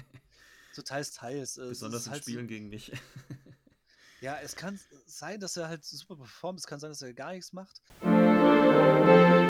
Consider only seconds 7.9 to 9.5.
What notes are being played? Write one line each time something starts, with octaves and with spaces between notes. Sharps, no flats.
F3 A3 D4 A4 C5
F3 A#3 D4
D#3 G3 C4
F3 C4 A4 C5